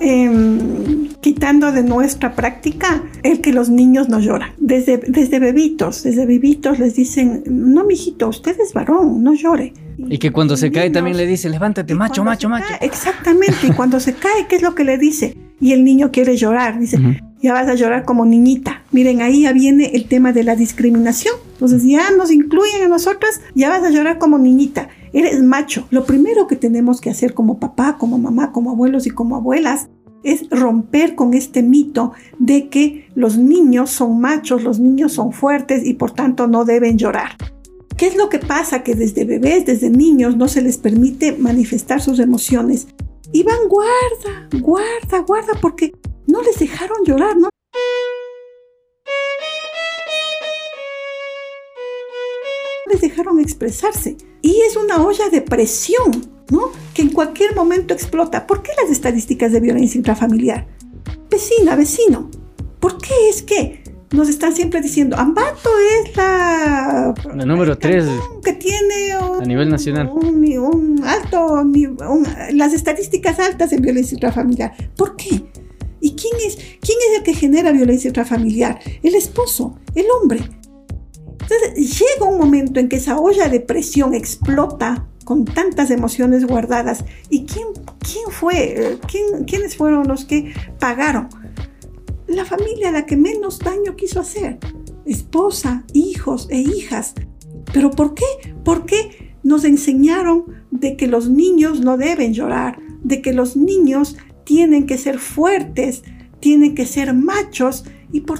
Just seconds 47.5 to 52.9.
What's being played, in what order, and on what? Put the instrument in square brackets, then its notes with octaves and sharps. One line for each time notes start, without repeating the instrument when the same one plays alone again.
[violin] B4
C#5
D#5
E5
D#5
D#5
C#5
B4
B4
C#5